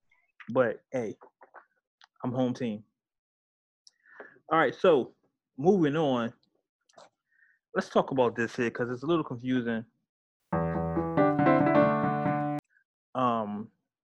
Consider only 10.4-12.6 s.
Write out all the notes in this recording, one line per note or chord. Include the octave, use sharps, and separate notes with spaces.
E2
E2
E3
D3 D4 G4
D3
C4 E4
D3
E4
A3 D4
D3
D3
D3